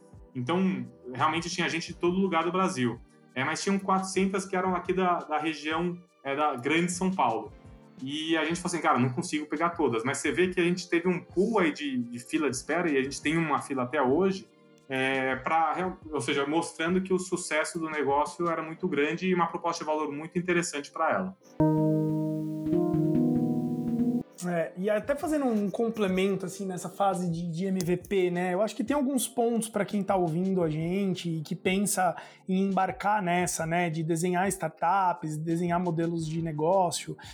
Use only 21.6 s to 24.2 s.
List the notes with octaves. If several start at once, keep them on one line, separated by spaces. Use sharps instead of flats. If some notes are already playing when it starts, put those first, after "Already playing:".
Already playing: D#3 D#4
G#3
D#3
D#3
D#4
F3 G#3 F4
D#3 D#4
G#3
B3
A#2 A#3
A#2
A#3
G#3 B3